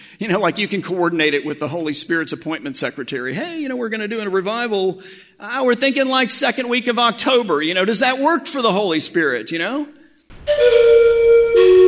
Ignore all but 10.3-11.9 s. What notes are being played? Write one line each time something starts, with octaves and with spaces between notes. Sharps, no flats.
D5
B4
A#4
F#4